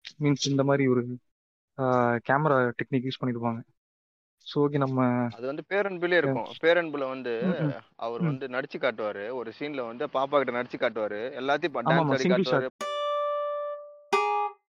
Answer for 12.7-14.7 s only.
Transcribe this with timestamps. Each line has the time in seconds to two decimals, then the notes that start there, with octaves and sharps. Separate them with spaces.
12.81 D5
14.13 G#4 A#5 D6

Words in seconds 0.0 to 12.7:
மீன்ஸ் இந்த மாதிரி ஒரு கேமரா டெக்னிக் யூஸ் பண்ணிருப்பாங்க. ஓகே நம்ம அது வந்து பேரன்புலயே இருக்கும். பேரன்புல வந்து. அவர். வந்து நடிச்சு காட்டுவாரு. ஒரு சீன்ல வந்து பாப்பா கிட்ட நடிச்சு காட்டுவாரு. எல்லாத்தையும் டான்ஸ் ஆடி காட்டுவாரு.